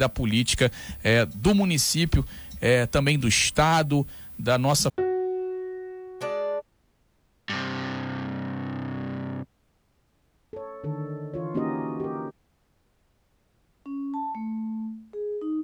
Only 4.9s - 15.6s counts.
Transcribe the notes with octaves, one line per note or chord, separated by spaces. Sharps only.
F#4
G#3 D4 D5
G2 C3
A4 C#5
D3 D#3 A4
E3 F4 C#5
A#3 C#4 D#4 F#4 G4 D#5
G4 A#4
C#4
A5
A3
G#4
D#4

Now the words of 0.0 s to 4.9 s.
da política é, do município, é, também do estado, da nossa